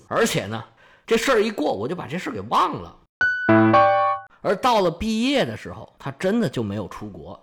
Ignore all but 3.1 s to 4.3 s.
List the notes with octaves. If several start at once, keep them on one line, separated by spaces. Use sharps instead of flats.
F#6
A2 E4
D5 G5 C#6